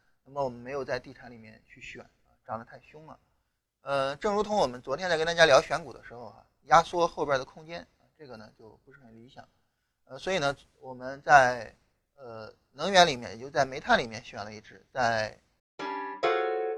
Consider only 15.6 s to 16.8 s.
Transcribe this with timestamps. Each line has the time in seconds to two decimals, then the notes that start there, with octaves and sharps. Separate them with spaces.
15.79 G3 C#4 D4
16.23 F4 F#4 G#4 A4 C5 C#5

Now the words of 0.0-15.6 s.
那么我们没有在地产里面去选，涨得太凶了。呃，正如同我们昨天在跟大家聊选股的时候哈，压缩后边的空间，这个呢就不是很理想。呃，所以呢我们在呃能源里面，也就在煤炭里面选了一只，在